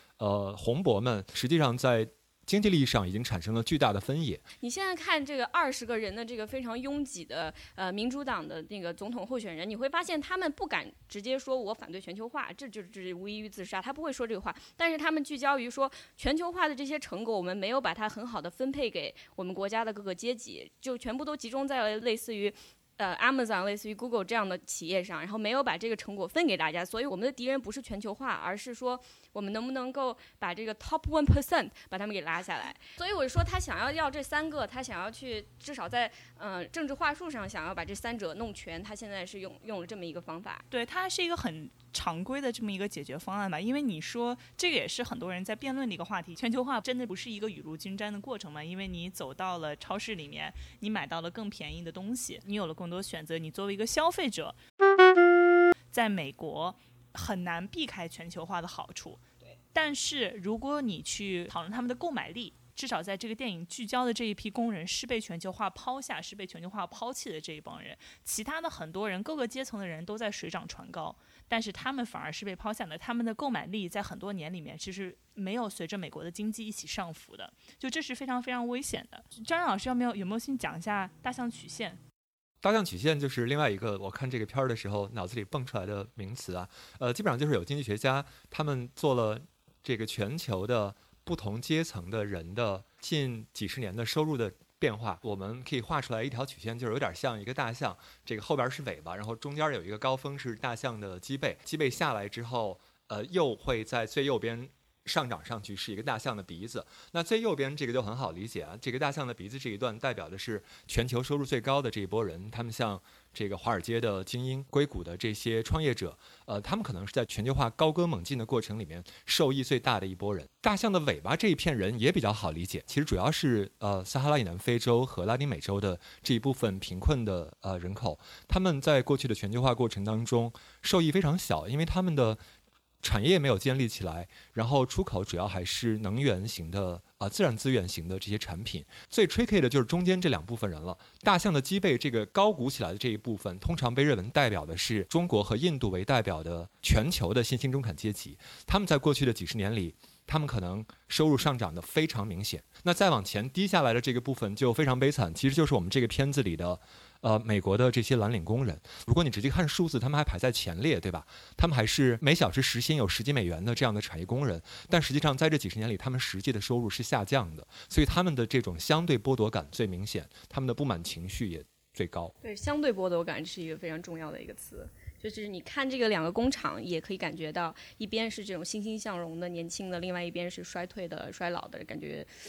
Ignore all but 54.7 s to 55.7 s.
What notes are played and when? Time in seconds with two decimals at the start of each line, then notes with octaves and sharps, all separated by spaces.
54.81 G4
54.98 F#4
55.17 F4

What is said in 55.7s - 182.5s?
在美国很难避开全球化的好处。但是如果你去讨论他们的购买力，至少在这个电影聚焦的这一批工人是被全球化抛下、是被全球化抛弃的这一帮人，其他的很多人各个阶层的人都在水涨船高。但是他们反而是被抛下的，他们的购买力在很多年里面其实没有随着美国的经济一起上浮的，就这是非常非常危险的。张老师，有没有有没有先讲一下大象曲线？大象曲线就是另外一个我看这个片儿的时候脑子里蹦出来的名词啊，呃，基本上就是有经济学家他们做了这个全球的不同阶层的人的近几十年的收入的。变化，我们可以画出来一条曲线，就是有点像一个大象，这个后边是尾巴，然后中间有一个高峰是大象的脊背，脊背下来之后，呃，又会在最右边上涨上去，是一个大象的鼻子。那最右边这个就很好理解啊，这个大象的鼻子这一段代表的是全球收入最高的这一波人，他们像。这个华尔街的精英、硅谷的这些创业者，呃，他们可能是在全球化高歌猛进的过程里面受益最大的一波人。大象的尾巴这一片人也比较好理解，其实主要是呃撒哈拉以南非洲和拉丁美洲的这一部分贫困的呃人口，他们在过去的全球化过程当中受益非常小，因为他们的。产业没有建立起来，然后出口主要还是能源型的啊，自然资源型的这些产品。最 tricky 的就是中间这两部分人了。大象的脊背这个高鼓起来的这一部分，通常被认为代表的是中国和印度为代表的全球的新兴中产阶级。他们在过去的几十年里。他们可能收入上涨的非常明显，那再往前低下来的这个部分就非常悲惨，其实就是我们这个片子里的，呃，美国的这些蓝领工人。如果你直接看数字，他们还排在前列，对吧？他们还是每小时时薪有十几美元的这样的产业工人，但实际上在这几十年里，他们实际的收入是下降的，所以他们的这种相对剥夺感最明显，他们的不满情绪也最高。对，相对剥夺感是一个非常重要的一个词。就是你看这个两个工厂，也可以感觉到，一边是这种欣欣向荣的年轻的，另外一边是衰退的、衰老的感觉，